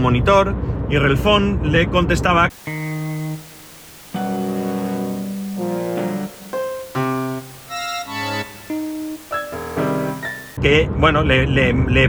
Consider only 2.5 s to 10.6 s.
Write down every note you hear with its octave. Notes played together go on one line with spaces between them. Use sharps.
D#3
F#2 B2 G3 F#5
A#2 F3
D3 F#3 G3
C5
C3
F5 E6 A#6
G#2 G#3 C#4 A5 B5 C#6
D#4
D5 E6 G#6
E1
C#2 C3 D#3 G3
A6 A#6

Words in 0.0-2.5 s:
monitor y Relfon le contestaba